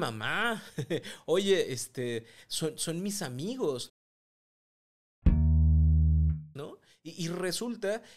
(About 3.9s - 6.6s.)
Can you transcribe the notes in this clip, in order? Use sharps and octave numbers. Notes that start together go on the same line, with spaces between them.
D#2